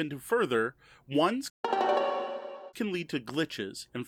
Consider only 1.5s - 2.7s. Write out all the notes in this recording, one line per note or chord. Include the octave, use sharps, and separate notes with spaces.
A#4
G4
F#4
D5
C#5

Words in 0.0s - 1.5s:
into further, ones